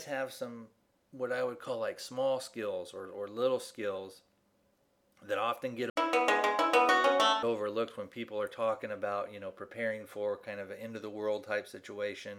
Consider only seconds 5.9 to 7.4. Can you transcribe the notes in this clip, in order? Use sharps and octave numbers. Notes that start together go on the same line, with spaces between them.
E4
B3
G#3
G#3
E4
B3
F#4
C#4
A3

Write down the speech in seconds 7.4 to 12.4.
overlooked when people are talking about, you know, preparing for kind of an end of the world type situation,